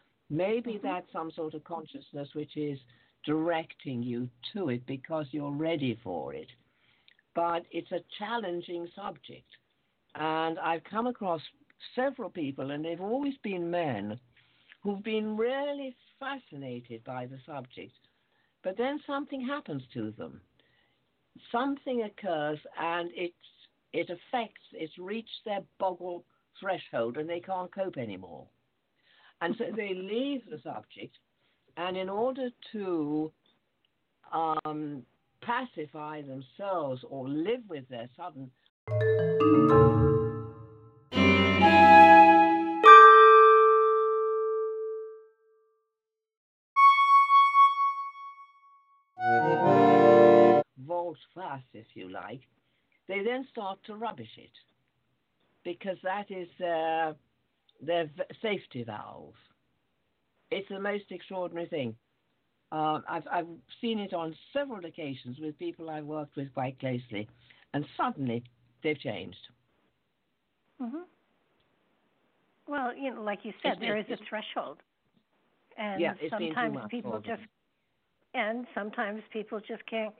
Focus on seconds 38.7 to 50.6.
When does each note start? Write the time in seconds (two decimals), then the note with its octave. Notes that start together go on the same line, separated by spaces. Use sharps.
38.88 A2 D#5
39.01 A4
39.19 E3
39.40 A2 D4 D#4 D#6
39.53 C#3 A#3
39.69 E2 A#2 C#3 A4 C6 E6
41.13 F#2 G3 C4
41.62 E4 G#5
42.84 A4 D6 G6
46.76 C#6
49.19 A#2 F#5
49.38 D#3 F3 D#4
49.60 A#2 D3 G3 F4